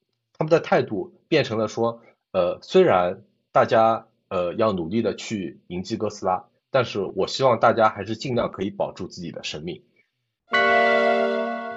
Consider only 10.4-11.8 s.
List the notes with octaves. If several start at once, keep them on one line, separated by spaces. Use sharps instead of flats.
G3 A#3 E5 F5 C#6 F#6 B6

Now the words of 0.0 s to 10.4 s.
他们的态度变成了说，呃，虽然大家呃要努力的去迎击哥斯拉，但是我希望大家还是尽量可以保住自己的生命，